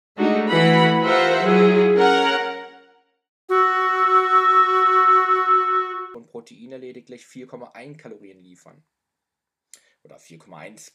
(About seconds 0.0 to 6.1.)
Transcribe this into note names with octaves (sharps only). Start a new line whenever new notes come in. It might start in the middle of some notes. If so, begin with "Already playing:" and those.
G#3 A3 D4 D#4 F#4
E3 A3 F#4 F#5 B5
F4 G4 A#4 C5 E5 F#5
F#3 E4 F4 G#4
C#4 A#4 F#5
F#4 E6